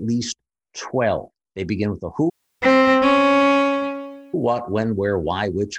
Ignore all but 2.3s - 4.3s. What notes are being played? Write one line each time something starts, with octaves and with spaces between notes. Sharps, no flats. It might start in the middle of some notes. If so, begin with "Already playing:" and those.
C4
C#4